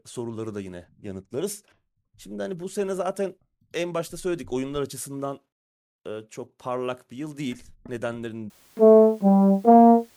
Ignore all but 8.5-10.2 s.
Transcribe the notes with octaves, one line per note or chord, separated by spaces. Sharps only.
A3
G3
A#3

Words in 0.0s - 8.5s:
soruları da yine yanıtlarız. Şimdi hani bu sene zaten en başta söyledik oyunlar açısından e, çok parlak bir yıl değil. Nedenlerini